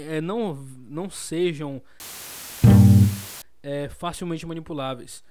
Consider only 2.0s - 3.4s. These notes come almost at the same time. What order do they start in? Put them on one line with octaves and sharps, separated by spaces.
A#2 G3 G2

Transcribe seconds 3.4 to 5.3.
é, facilmente manipuláveis.